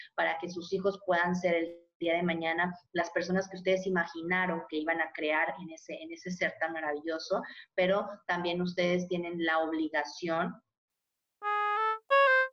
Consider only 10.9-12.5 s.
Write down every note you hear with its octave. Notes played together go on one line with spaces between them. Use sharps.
G#4
A4
C#5
C5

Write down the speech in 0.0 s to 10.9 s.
para que sus hijos puedan ser el día de mañana las personas que ustedes imaginaron que iban a crear en ese, en ese ser tan maravilloso, pero también ustedes tienen la obligación